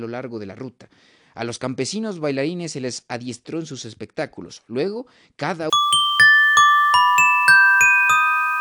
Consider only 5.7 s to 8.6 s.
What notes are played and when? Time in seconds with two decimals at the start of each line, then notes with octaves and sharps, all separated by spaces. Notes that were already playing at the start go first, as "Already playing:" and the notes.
5.73 D6
5.93 G7
6.20 A6
6.57 D6
6.94 B5
7.18 E7
7.48 G6
7.81 D#7
8.10 D#6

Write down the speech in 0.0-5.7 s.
lo largo de la ruta. A los campesinos bailarines se les adiestró en sus espectáculos. Luego, cada